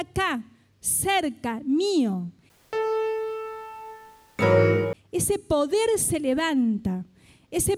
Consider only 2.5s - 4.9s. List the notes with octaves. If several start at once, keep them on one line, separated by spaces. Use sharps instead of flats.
A4
G#2 E3 F#3 A#4 C#7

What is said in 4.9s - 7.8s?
ese poder se levanta, ese